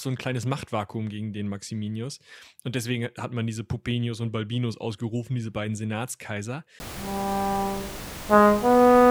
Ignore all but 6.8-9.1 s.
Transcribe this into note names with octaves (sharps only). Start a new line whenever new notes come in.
G3
G#3
B3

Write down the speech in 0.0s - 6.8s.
es so ein kleines Machtvakuum gegen den Maximinius. Und deswegen hat man diese Pupenius und Balbinus ausgerufen, diese beiden Senatskaiser.